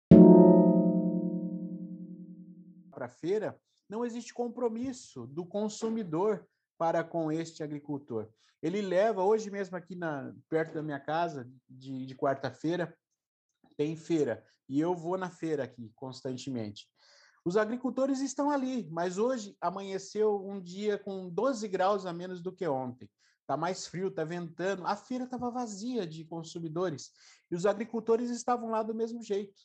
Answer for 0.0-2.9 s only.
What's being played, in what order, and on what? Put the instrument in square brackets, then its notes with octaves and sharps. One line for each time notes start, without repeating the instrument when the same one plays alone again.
[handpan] F3 F#3 A3 D#4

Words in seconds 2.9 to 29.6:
para a feira, não existe compromisso do consumidor para com este agricultor. Ele leva, hoje mesmo aqui na, perto da minha casa, de, de quarta-feira, tem feira, e eu vou na feira aqui constantemente. Os agricultores estão ali, mas hoje amanheceu um dia com 12 graus a menos do que ontem. Está mais frio, está ventando. A feira estava vazia de consumidores e os agricultores estavam lá do mesmo jeito.